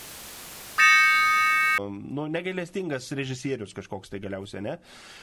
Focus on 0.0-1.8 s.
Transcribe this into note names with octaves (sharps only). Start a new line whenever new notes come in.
D#6 G6 A6 A#6 C#7 E7